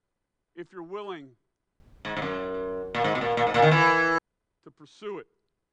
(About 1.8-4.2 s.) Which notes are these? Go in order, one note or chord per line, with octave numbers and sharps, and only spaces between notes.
G#2
G#2
F#2
A#2
G#2
B2
A#2
A#2
G#2
A#2
D#3
E3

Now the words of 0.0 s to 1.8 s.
if you're willing